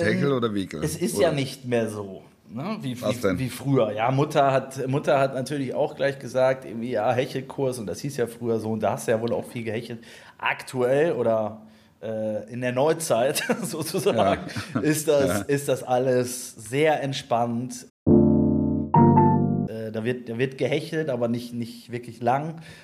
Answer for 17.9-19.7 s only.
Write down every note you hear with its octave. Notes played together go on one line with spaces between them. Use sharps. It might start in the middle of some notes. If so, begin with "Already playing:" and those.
F2 D3 A3 D4
G1 G2 D3 F3 A#3 A#5
A5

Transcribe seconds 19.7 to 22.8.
Äh, da, wird, da wird gehechelt, aber nicht, nicht wirklich lang.